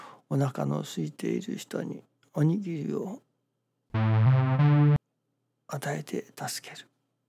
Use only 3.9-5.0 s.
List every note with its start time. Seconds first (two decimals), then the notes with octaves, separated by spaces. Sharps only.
3.94 A2
4.26 C3
4.59 D3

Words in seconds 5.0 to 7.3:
与えて助ける